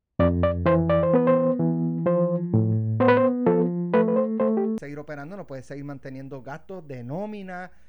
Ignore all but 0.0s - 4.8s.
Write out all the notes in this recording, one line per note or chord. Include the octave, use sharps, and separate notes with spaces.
F2 D5
D5
E3 C5
D5
C5
B3 B4
C5
E3
F3 C5
A2
B3 C5
B4
C5
F3 A4
A3 B4
B4
C5
A3 C5
G4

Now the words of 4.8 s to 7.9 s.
seguir operando, no puedes seguir manteniendo gastos de nómina,